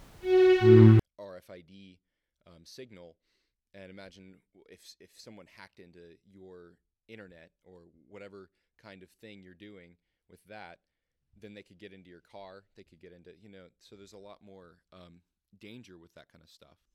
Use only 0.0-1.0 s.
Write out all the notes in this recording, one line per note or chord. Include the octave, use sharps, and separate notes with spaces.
F#4
A2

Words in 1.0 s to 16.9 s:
RFID um, signal, and imagine if if someone hacked into your internet or whatever kind of thing you're doing with that, then they could get into your car. They could get into, you know, so there's a lot more um, danger with that kind of stuff.